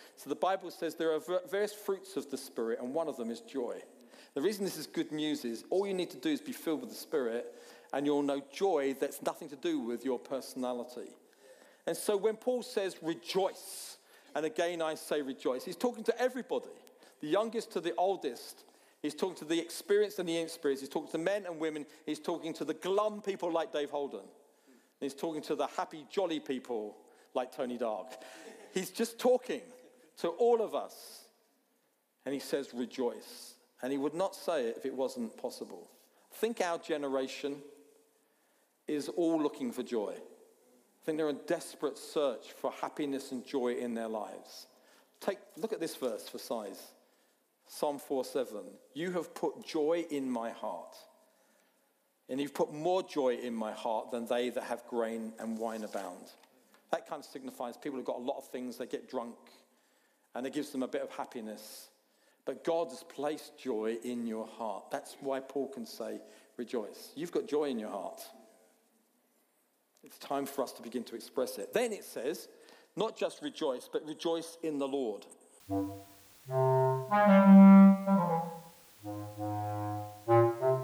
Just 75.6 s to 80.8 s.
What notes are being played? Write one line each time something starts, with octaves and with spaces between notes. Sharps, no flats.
G2
C3
G#3
G3
G3
G3
F3
E3
G#2
G#2
A#2
C3